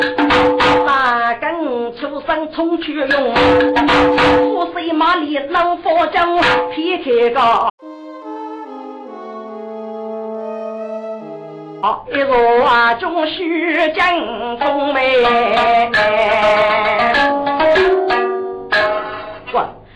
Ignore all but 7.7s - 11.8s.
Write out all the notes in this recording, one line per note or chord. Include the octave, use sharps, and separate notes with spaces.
D#4 C5
D#4 A4
C4 G#4
A3 F#4
G#4
D#5
E5
D#3 G#4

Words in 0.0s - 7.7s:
大冲去用，富水马里能佛将，劈开个